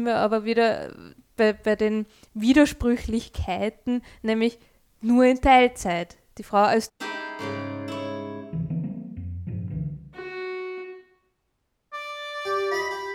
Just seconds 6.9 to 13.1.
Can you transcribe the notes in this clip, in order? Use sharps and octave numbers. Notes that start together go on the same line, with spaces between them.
D#4 E4 G4 G#4 D#5
G#2 C#3 G3 G#3
E4 C#5
D1 G1 C3 E3
D3 E3 B3 C4
F3 G3 A#3 C4
F2
G2 A#2 F3
C2 D3 E3
F#4
D5
G4
F4 D#5 B5
G4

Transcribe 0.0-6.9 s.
wir aber wieder bei, bei den Widersprüchlichkeiten, nämlich nur in Teilzeit. Die Frau als